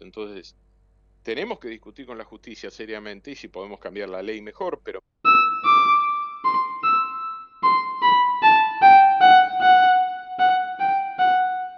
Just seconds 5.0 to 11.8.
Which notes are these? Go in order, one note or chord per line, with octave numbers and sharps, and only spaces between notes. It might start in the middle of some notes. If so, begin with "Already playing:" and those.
E6
D6
C6
E6
C6
B5
A5
G5
F#5
F#5
F#5
G5
F#5